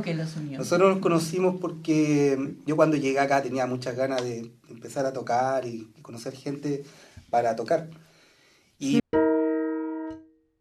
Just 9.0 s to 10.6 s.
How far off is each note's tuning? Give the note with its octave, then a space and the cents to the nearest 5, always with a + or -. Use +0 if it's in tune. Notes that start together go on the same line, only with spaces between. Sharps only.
D#4 +40 A#4 +0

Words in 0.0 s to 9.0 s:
que los unió. Nosotros nos conocimos porque yo cuando llegué acá tenía muchas ganas de empezar a tocar y, y conocer gente para tocar. Y